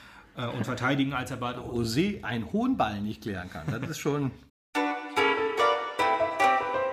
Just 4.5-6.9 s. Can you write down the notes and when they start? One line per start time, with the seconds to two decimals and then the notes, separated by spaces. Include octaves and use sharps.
4.75 D4 F#4 B4
5.17 A#3 C#4 E4 G#4 A4
5.37 A4
5.58 F#4 A#4 B4 D5 F5
5.99 A3 C4 E4 B4
6.20 E5
6.40 C4 D#4 G4 C#5
6.61 B4
6.74 C5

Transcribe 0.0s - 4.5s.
äh, und verteidigen, als er Ball. Ose einen hohen Ball nicht klären kann. Das ist schon.